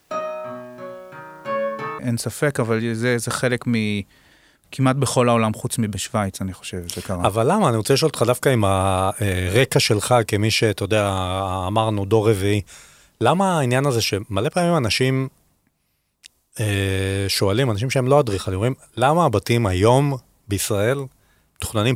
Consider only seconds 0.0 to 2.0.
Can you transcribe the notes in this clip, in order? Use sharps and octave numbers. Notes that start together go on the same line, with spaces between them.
F#3 D#5
B2
F#3
D#3
A3 C#5
D#3 A4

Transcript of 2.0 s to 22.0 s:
אין ספק, אבל זה, זה חלק מ... כמעט בכל העולם חוץ מבשוויץ, אני חושב, זה קרה. אבל למה? אני רוצה לשאול אותך דווקא עם הרקע שלך כמי שאתה יודע, אמרנו דור רביעי, למה העניין הזה שמלא פעמים אנשים אה, שואלים, אנשים שהם לא אדריכלים, אומרים, למה הבתים היום בישראל מתוכננים